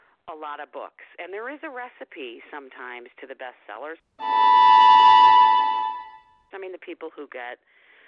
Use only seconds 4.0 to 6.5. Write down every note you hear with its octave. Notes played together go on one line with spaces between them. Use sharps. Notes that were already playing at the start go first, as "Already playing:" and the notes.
A5 B5